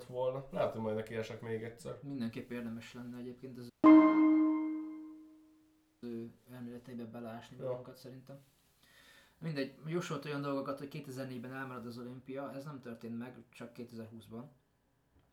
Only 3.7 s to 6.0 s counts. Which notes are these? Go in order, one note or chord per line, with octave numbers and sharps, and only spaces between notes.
D#4 C6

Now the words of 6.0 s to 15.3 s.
ő elméleteibe beleásni Ja. magunkat szerintem. Mindegy, jósolt olyan dolgokat, hogy 2004-ben elmarad az olimpia, ez nem történt meg, csak 2020-ban.